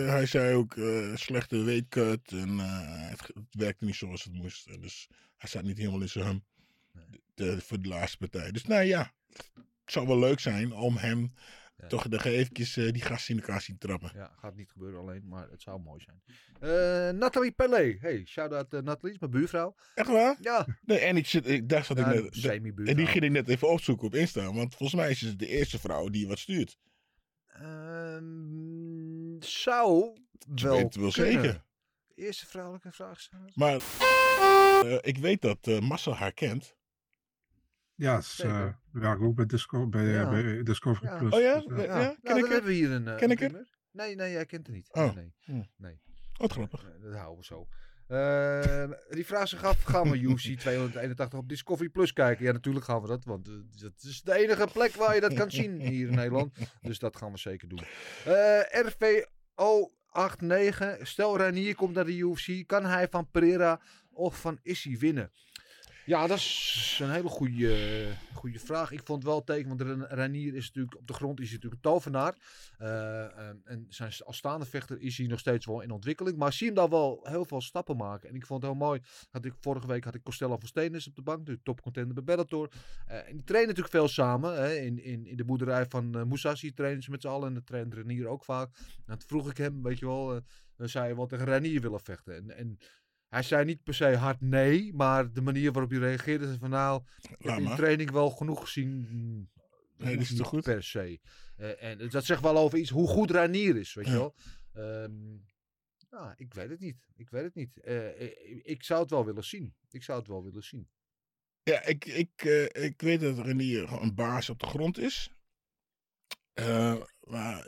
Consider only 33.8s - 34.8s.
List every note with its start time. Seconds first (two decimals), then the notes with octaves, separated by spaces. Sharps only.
34.00 C5
34.39 G4